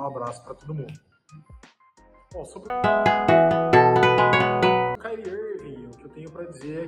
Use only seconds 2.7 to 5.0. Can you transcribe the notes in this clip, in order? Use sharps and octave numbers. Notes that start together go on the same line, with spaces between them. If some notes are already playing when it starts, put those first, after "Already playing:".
Already playing: B3 F#5
G#3 E5
B3 G#4
E3 F#4
B3
B2 A4
B3
B4
G#3
C#5
B3
F#3 B4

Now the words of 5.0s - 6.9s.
o Kyrie Irving, o que eu tenho para dizer